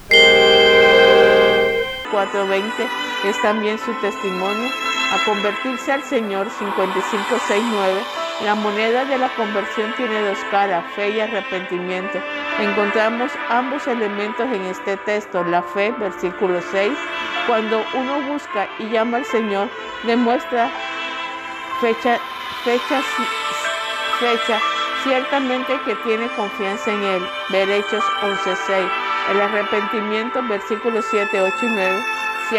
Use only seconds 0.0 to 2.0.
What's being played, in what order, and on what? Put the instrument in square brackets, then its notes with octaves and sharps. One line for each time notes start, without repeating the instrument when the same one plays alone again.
[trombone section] B1 G#3 G4 [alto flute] A#4 [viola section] C5 G5 [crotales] C7 G7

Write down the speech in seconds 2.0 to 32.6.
4.20? ¿Es también su testimonio? A convertirse al Señor 55.6.9 la moneda de la conversión tiene dos caras, fe y arrepentimiento. Encontramos ambos elementos en este texto. La fe, versículo 6, cuando uno busca y llama al Señor, demuestra fecha, fecha, fecha, ciertamente que tiene confianza en Él. Ver Hechos 11.6. El arrepentimiento, versículos 7, 8 y 9. Si